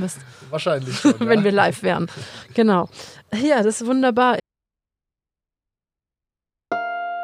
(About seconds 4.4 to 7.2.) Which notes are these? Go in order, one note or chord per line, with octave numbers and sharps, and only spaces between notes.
F5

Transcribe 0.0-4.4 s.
bist. Wahrscheinlich schon, Wenn ja. wir live wären. Genau. Ja, das ist wunderbar.